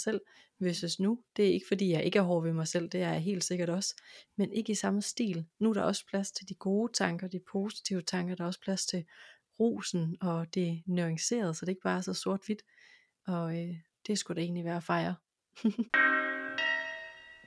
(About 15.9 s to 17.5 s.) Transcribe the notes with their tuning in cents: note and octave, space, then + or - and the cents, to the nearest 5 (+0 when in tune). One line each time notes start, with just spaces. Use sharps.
C4 +45 D#4 +0 F#4 +30
E5 -35 A#5 +0